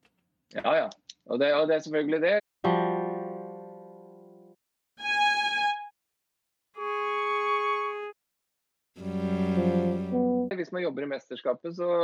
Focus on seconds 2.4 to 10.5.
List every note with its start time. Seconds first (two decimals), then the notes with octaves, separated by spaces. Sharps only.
2.64 F3 G3 F#4
5.01 G#5
6.78 G#4 C#6
9.00 F#2 G3
9.57 F3
10.12 B3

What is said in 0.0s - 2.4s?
Ja, ja. Og det, og det, er selvfølgelig det.